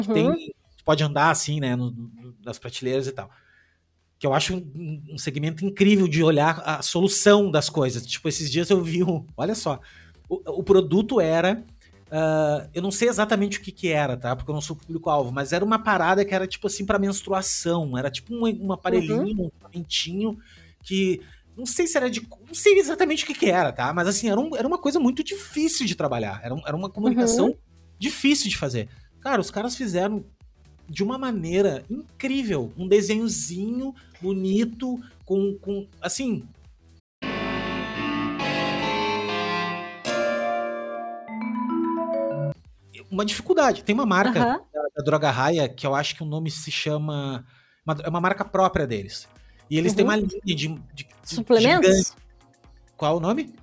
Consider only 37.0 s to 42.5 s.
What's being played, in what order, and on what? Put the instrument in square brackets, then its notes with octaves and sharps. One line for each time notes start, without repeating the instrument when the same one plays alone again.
[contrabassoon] G#1 [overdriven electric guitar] F#3 C4 [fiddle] A3
[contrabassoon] A#1 [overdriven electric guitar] A2
[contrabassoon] G1 [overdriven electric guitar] D#3 F4 [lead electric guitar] C#4 [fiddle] C5 E5
[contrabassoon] G#2 [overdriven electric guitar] A3 [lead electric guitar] D4 [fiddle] C5
[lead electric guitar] F3 F4 [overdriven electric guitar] G4
[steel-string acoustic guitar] D#2 A#3 F4 D5
[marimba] A3
B3
B5
E4
B5
E5
C#5
D3